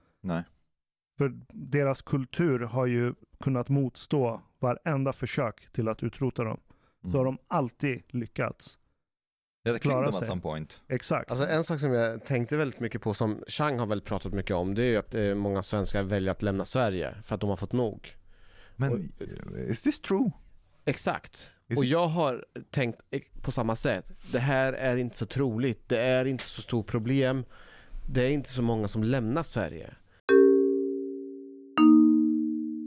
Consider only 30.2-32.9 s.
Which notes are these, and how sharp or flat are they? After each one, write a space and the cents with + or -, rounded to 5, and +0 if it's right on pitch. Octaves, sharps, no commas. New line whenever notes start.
C#4 -5 G4 +0 A#4 -35
A#3 +10 D#4 +0